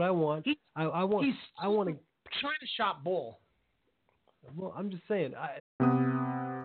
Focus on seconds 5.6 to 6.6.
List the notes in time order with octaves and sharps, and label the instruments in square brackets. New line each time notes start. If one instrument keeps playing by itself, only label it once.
[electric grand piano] C3 B3 D#6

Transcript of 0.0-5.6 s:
I want. I, I want. I want to. trying to shot bull. Well, I'm just saying. I